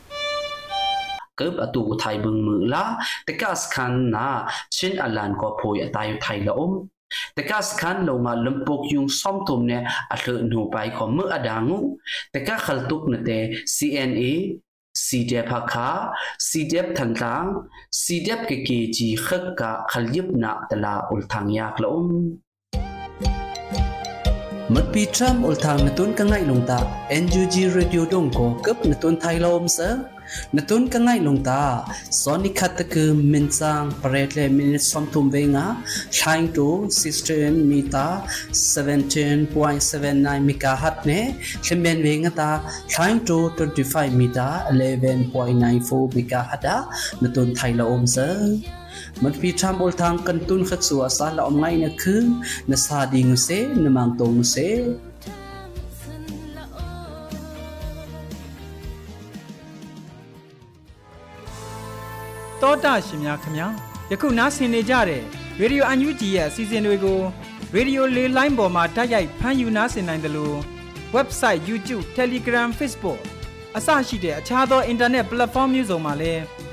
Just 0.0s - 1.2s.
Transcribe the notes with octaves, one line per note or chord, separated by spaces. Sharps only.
D5
G5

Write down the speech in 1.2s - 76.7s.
kep atu thai bung mu la tekas khan na chin alan ko phoi atai thai la om တကစခန်လုံငါလမ်ပုတ်ယုံစ ோம் တုံနေ အလှနူပိုင်ခမအဒငုတကခလတုကနတဲ့ CNA CDF ခါ CDF ထန်တန်း CDF ကကေဂျီခက်ကခလျပ်နာ တလာဥလထန်ယာကလုံးမတ်ပီထရမ်ဥလထန်နတုန်ကငိုင်လုံတာ NUG Radio ဒုံကိုကပ်နတုန်ထိုင်လုံးဆာ natun ka ngai long ta soni khat ke min sang paret le min som thum ve nga trying to 16 mita 17.79 megahertz ne chimben ve nga ta trying to 25 mita 11.94 megahertz da natun thai la om sa มันพีทำอุลทางกันตุนขัดสัวสาละอมไงนะคือนะซาดิงเซนะมังตงเซတောတာရှင်များခင်ဗျာယခုနားဆင်နေကြတဲ့ရေဒီယိုအန်ယူဂျီရဲ့အစီအစဉ်တွေကိုရေဒီယိုလေးလိုင်းပေါ်မှာတိုက်ရိုက်ဖမ်းယူနားဆင်နိုင်တယ်လို့ website YouTube Telegram Facebook အစရှိတဲ့အခြားသော internet platform မျိုးစုံမှာလည်း